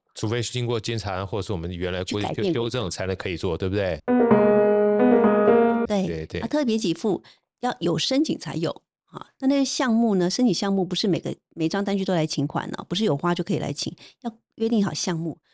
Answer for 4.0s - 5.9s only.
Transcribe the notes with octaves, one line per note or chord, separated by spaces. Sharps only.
B3
A#3
G#3
B3
A#3
G#3
A#3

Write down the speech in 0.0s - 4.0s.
除非是经过监察，或者是我们原来规定就修正才能可以做，对不对？